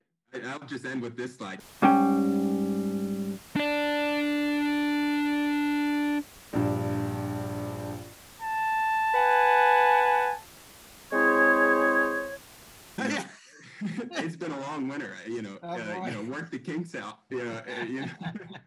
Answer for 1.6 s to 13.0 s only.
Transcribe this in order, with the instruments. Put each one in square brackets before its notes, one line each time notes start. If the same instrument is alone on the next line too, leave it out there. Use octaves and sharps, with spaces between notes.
[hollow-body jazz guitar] G#2 G3 C#4 G5
[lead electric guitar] D4 D5
[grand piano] A#1 G2
[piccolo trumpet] A5
[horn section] B4 F#5 G#5
[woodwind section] G#3 C4 E4 G#4 C5 C#5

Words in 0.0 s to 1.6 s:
I'll just end with this slide.